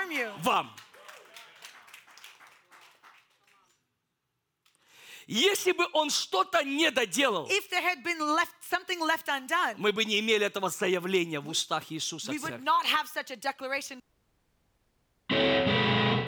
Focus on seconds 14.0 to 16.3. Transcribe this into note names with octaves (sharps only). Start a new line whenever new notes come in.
C4 E4 A4 C#5
B2 G#3 G#4 A4 B4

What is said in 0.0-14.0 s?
вам. Если бы он что-то не доделал, If there had been left something left undone, мы бы не имели этого заявления в устах Иисуса we would not have such a declaration